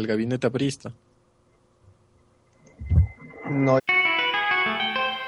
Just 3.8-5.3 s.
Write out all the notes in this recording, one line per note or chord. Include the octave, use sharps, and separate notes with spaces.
F#4
E4
B4
G#4
F#4
A3
G5
C5
C5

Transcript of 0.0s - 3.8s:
el gabinete aprista. No,